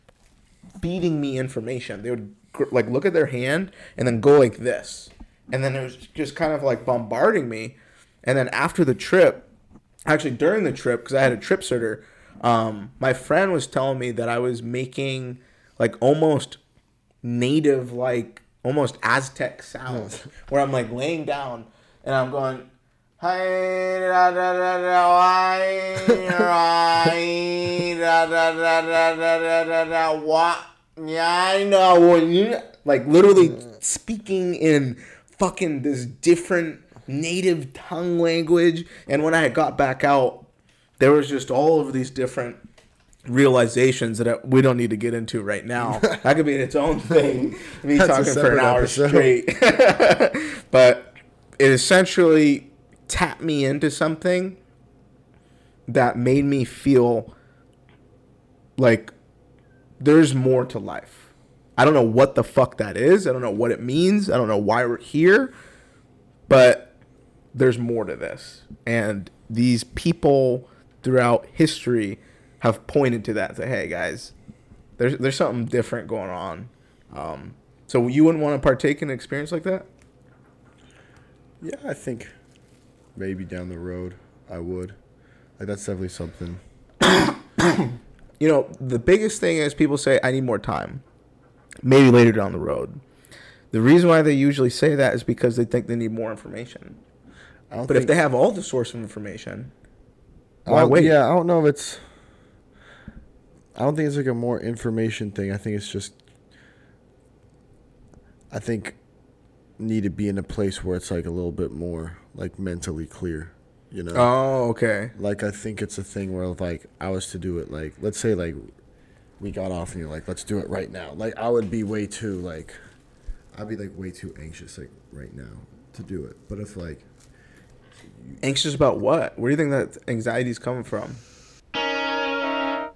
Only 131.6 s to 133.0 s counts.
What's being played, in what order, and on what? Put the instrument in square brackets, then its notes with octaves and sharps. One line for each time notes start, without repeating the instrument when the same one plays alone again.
[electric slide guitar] C#4 [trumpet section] D#4 A#4
[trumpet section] D#4 A#4 E5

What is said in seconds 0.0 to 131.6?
feeding me information. They would gr- like look at their hand and then go like this. And then it was just kind of like bombarding me. And then after the trip, actually during the trip, because I had a trip sitter, um, my friend was telling me that I was making like almost native, like almost Aztec sounds, where I'm like laying down and I'm going. "Hi, da, da, da, da, why, right, da, da, da, da, da, da, da, da, what? Yeah, I know. Like literally speaking in fucking this different native tongue language. And when I got back out, there was just all of these different realizations that I- we don't need to get into right now. that could be its own thing. Me That's talking for an hour episode. straight. but it essentially tapped me into something that made me feel like there's more to life. I don't know what the fuck that is. I don't know what it means. I don't know why we're here, but there's more to this. And these people throughout history have pointed to that. Say, hey guys, there's there's something different going on. Um, so you wouldn't want to partake in an experience like that? Yeah, I think maybe down the road I would. Like that's definitely something. You know, the biggest thing is people say, I need more time. Maybe later down the road. The reason why they usually say that is because they think they need more information. But if they have all the source of information, why wait? Yeah, I don't know if it's. I don't think it's like a more information thing. I think it's just. I think need to be in a place where it's like a little bit more like mentally clear, you know. Oh, okay. Like I think it's a thing where like I was to do it like let's say like we got off and you're like let's do it right now. Like I would be way too like I'd be like way too anxious like right now to do it. But if like Anxious about what? Where do you think that anxiety is coming from?